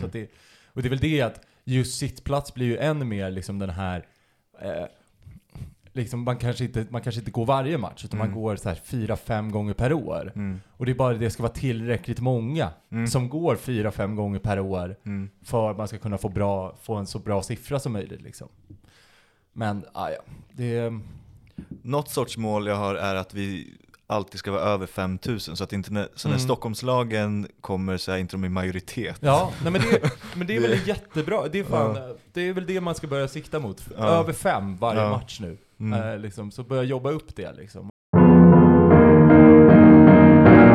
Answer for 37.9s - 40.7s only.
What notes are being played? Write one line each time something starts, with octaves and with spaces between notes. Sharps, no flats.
F2 F3 G#3 B3
F2 F3 G#3 B3
D#2 D#3 A#3 D#4
D#2 D#3 A#3 D#4
F#2 D#3 A#3 D#4
F#2 D#3 A#3 D#4
B1 A#2 F#3 A#3 D#4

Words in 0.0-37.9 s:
Så att det, och det är väl det att just sittplats blir ju än mer liksom den här eh, Liksom man kanske, inte, man kanske inte går varje match utan Mm. man går så här fyra, fem gånger per år. Mm. Och det är bara det ska vara tillräckligt många Mm. som går fyra, fem gånger per år Mm. för att man ska kunna få, bra, få en så bra siffra som möjligt liksom. Men, ah, ja, det... Något sorts mål jag har är att vi alltid ska vara över 5000 så att inte när, så när Mm. Stockholmslagen kommer så är inte de i majoritet. Ja, nej men det, men det är väl jättebra. Det är, fan, Ja. det är väl det man ska börja sikta mot. Ja. Över fem varje Ja. match nu. Mm. Eh, liksom, så börja jobba upp det liksom.